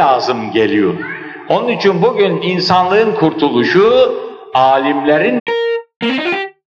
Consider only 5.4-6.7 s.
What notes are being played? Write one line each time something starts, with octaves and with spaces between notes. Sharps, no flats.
A#4
A#3
C4
D#4
F4
G4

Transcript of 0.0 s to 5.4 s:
lazım geliyor. Onun için bugün insanlığın kurtuluşu alimlerin